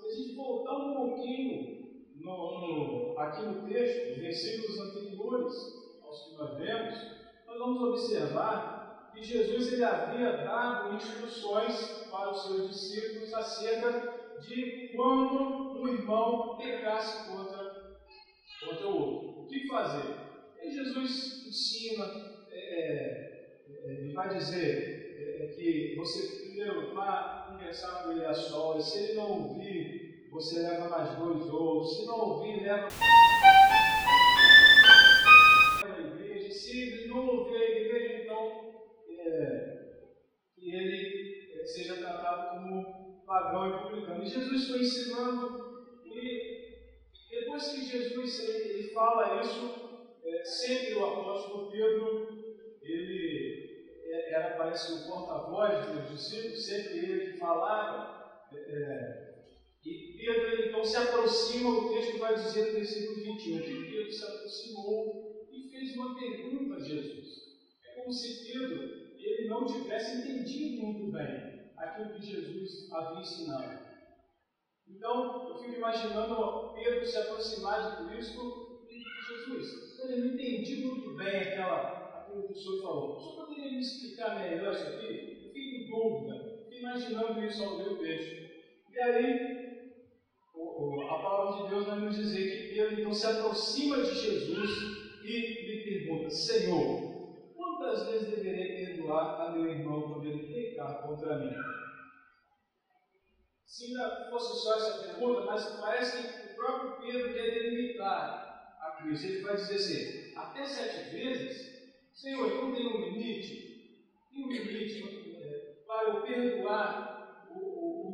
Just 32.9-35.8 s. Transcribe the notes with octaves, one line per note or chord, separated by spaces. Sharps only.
A#5
G5
A5
B5
A6
G6
D#6